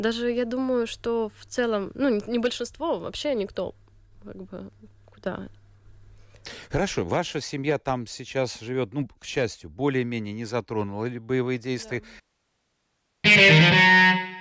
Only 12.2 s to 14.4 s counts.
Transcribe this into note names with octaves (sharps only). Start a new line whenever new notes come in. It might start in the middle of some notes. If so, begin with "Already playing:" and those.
G#3
G3
D#3
F3
F#3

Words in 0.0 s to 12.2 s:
Даже я думаю, что в целом, ну, не большинство, вообще никто. Как бы, куда Хорошо, ваша семья там сейчас живет, ну, к счастью, более-менее не затронула ли боевые действия.